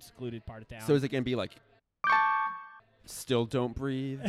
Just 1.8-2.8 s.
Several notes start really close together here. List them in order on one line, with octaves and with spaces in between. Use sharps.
D6 G6 C#6 A5